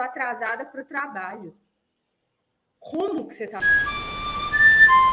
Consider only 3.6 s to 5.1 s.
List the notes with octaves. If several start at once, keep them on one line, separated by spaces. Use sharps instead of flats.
G#6
D6
A6
C6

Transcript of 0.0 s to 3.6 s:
atrasada para o trabalho como que você está